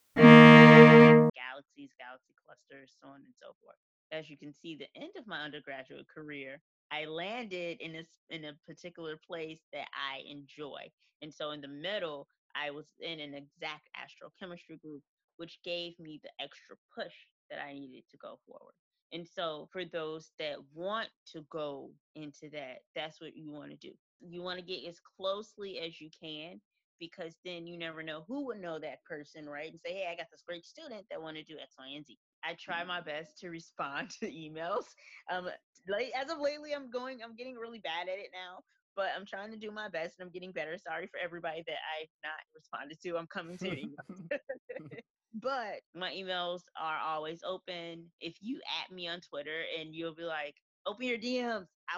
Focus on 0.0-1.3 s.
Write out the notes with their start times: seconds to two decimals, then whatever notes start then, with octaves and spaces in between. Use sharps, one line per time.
0.19 D#3 A#3